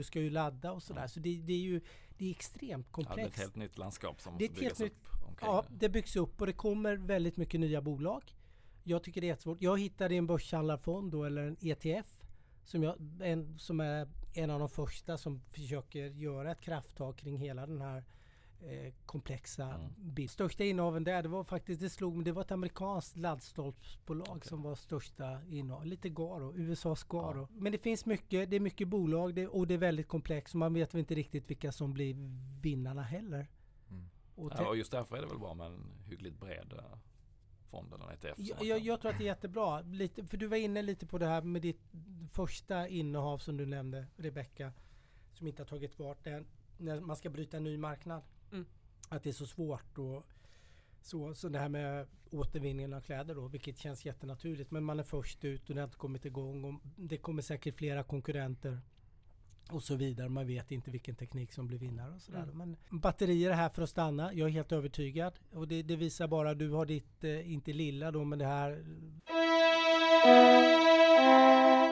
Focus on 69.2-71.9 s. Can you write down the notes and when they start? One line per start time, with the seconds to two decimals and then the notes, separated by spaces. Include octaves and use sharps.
69.32 E4 E5
70.25 B3
71.18 C4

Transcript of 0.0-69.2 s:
ska ju ladda och sådär. Så det, det är ju det är extremt Ja, det är komplext. ett helt nytt landskap som måste byggas nytt- upp omkring Ja, det. det byggs upp och det kommer väldigt mycket nya bolag. Jag tycker det är jättesvårt. Jag hittade en börshandlarfond då, eller en ETF som, jag, en, som är en av de första som försöker göra ett krafttag kring hela den här eh, komplexa Mm. bilden. Största innehaven där, det var faktiskt, det slog mig, det var ett amerikanskt laddstolpsbolag som var största innehav. Lite Garo, USAs Garo. Men det finns mycket, det är mycket bolag det, och det är väldigt komplext man vet väl inte riktigt vilka som blir vinnarna heller. Mm. Och Ja, just därför är det väl bra med en hyggligt bred eh, fond eller en ETF. Jag, jag, tror att det är jättebra. Lite, för du var inne lite på det här med ditt första innehav som du nämnde, Rebecka. Som inte har tagit fart än. När man ska bryta en ny marknad. Mm. Att det är så svårt. Och så, så det här med återvinningen av kläder då, vilket känns jättenaturligt. Men man är först ut och det har inte kommit igång. Och det kommer säkert flera konkurrenter. Och så vidare. Man vet inte vilken teknik som blir vinnare och sådär. Mm. Men batterier är här för att stanna. Jag är helt övertygad. Och det, det visar bara, du har ditt, eh, inte lilla då, men det här,